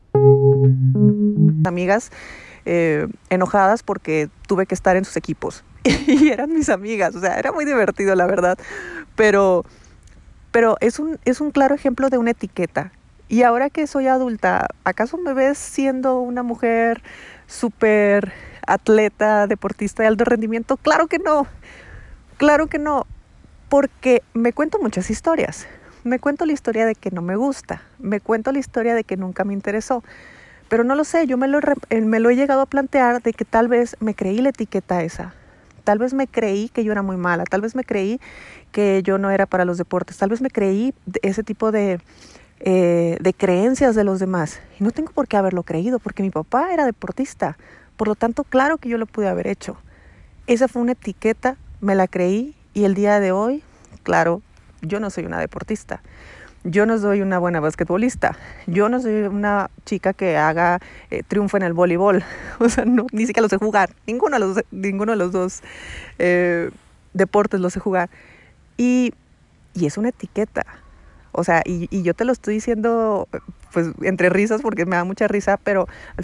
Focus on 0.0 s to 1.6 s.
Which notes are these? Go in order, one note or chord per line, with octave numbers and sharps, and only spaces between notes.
C3 G#4
C3
G#3
D#3